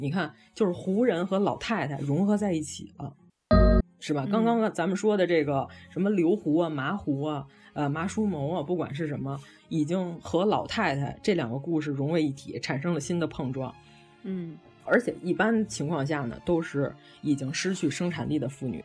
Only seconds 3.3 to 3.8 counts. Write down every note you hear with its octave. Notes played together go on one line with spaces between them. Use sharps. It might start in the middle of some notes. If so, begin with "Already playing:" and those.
G#1 F#2 F#3 A#3 D#5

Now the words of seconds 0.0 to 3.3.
你看，就是胡人和老太太融合在一起了。